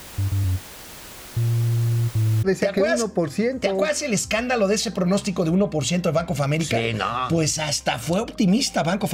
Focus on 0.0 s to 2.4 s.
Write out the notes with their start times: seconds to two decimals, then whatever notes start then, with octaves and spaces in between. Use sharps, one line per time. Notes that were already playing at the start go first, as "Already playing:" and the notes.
0.18 G2
0.32 G2
0.44 F#2
1.36 A#2
2.15 A2